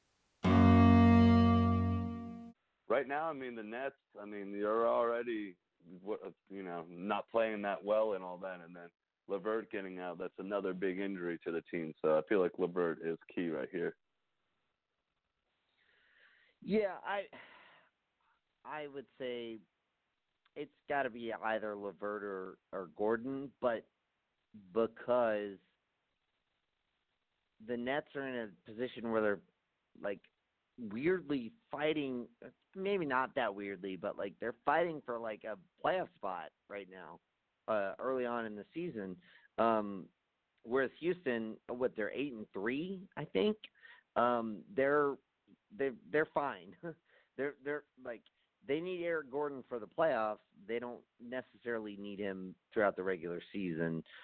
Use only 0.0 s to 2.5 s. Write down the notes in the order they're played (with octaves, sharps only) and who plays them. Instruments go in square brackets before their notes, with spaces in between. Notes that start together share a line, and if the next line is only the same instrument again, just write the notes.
[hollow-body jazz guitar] F#2 [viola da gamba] A#3